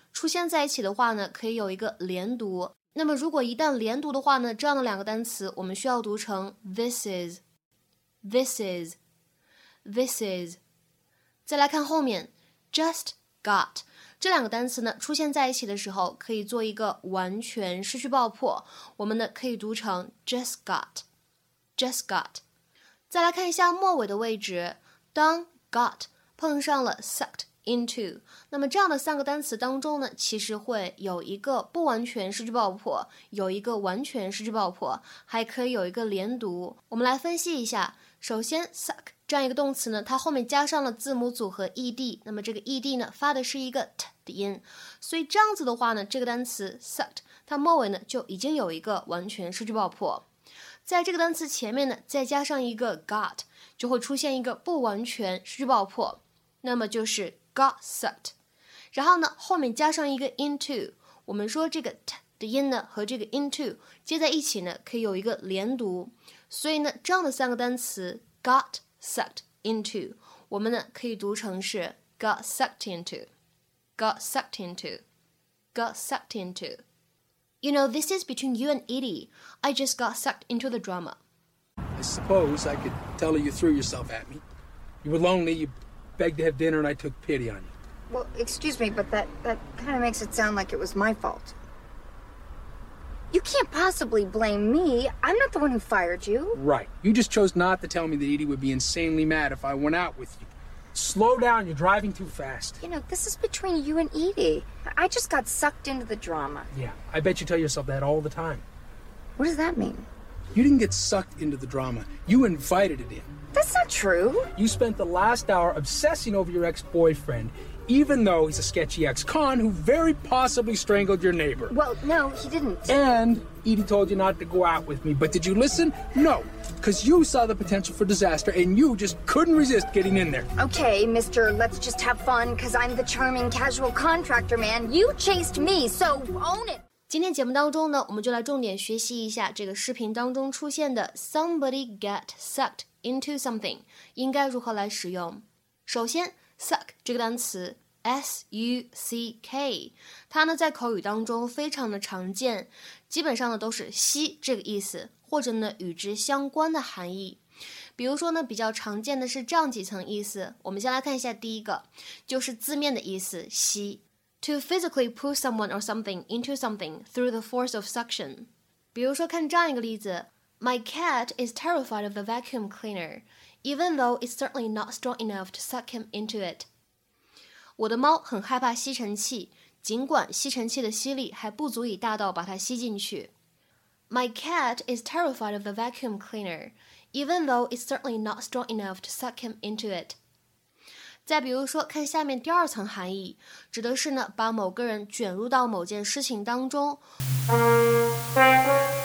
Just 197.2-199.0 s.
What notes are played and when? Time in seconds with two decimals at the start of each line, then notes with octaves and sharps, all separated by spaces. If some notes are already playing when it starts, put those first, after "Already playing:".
Already playing: C3
197.50 A#3
198.36 C4
198.65 C#4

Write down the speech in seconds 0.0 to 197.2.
出现在一起的话呢，可以有一个连读。那么如果一旦连读的话呢，这样的两个单词我们需要读成 this is，this is，this is。再来看后面，just got 这两个单词呢出现在一起的时候，可以做一个完全失去爆破，我们呢可以读成 just got，just got。再来看一下末尾的位置，当 got 碰上了 sucked into，那么这样的三个单词当中呢，其实会有一个不完全失去爆破，有一个完全失去爆破，还可以有一个连读。我们来分析一下，首先 suck 这样一个动词呢，它后面加上了字母组合 ed，那么这个 ed 呢发的是一个 t 的音，所以这样子的话呢，这个单词 sucked 它末尾呢就已经有一个完全失去爆破。在这个单词前面呢，再加上一个 got，就会出现一个不完全失去爆破，那么就是 got sucked。然后呢，后面加上一个 into，我们说这个 t 的音呢和这个 into 接在一起呢，可以有一个连读，所以呢，这样的三个单词 got sucked into，我们呢可以读成是 got sucked into，got sucked into，got sucked into。You know, this is between you and Edie. I just got sucked into the drama. I suppose I could tell her you threw yourself at me. You were lonely, you begged to have dinner, and I took pity on you. Well, excuse me, but that, that kind of makes it sound like it was my fault. You can't possibly blame me. I'm not the one who fired you. Right. You just chose not to tell me that Edie would be insanely mad if I went out with you. Slow down, you're driving too fast. You know, this is between you and Edie. I just got sucked into the drama. Yeah, I bet you tell yourself that all the time. What does that mean? You didn't get sucked into the drama, you invited it in. That's not true. You spent the last hour obsessing over your ex boyfriend, even though he's a sketchy ex con who very possibly strangled your neighbor. Well, no, he didn't. And Edie told you not to go out with me, but did you listen? No, because you saw the potential for disaster and you just couldn't resist getting in there. Okay, mister, let's just have fun, because I'm the charming casual contractor man. You chased me, so own it. 今天节目当中呢，我们就来重点学习一下这个视频当中出现的 somebody get sucked into something 应该如何来使用。首先，suck 这个单词 s u c k，它呢在口语当中非常的常见，基本上呢都是吸这个意思，或者呢与之相关的含义。比如说呢，比较常见的是这样几层意思。我们先来看一下第一个，就是字面的意思，吸。To physically pull someone or something into something through the force of suction。比如说，看这样一个例子：My cat is terrified of the vacuum cleaner, even though it's certainly not strong enough to suck him into it。我的猫很害怕吸尘器，尽管吸尘器的吸力还不足以大到把它吸进去。My cat is terrified of the vacuum cleaner, even though it's certainly not strong enough to suck him into it。再比如说，看下面第二层含义，指的是呢，把某个人卷入到某件事情当中，